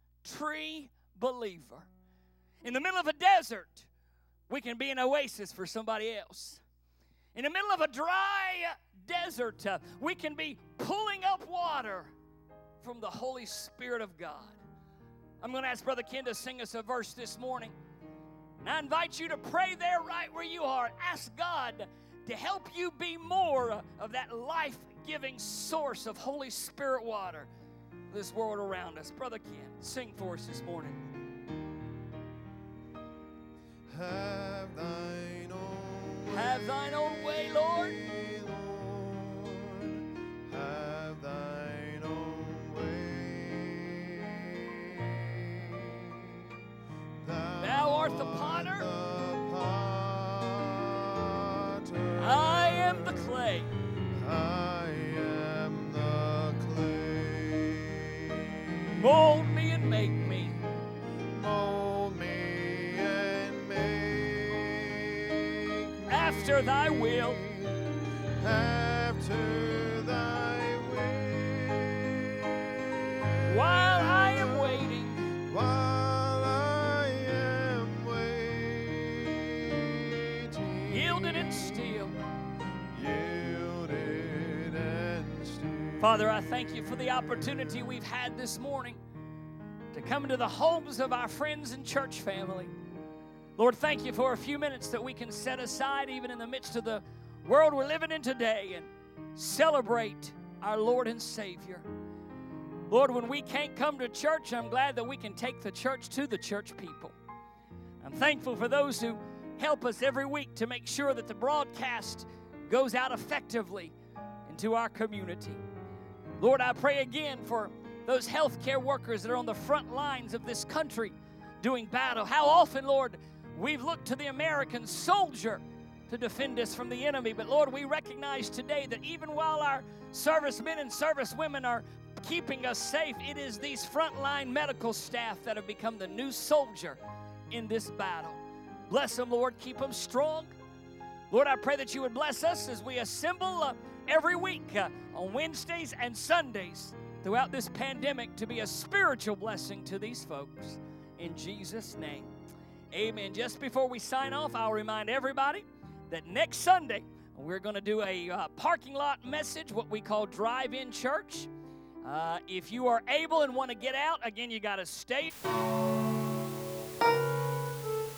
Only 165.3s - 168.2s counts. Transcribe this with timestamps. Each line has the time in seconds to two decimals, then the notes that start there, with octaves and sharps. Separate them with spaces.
165.44 A2 C#3 A3 F#4
167.01 C#3 A#4 B4
167.83 A4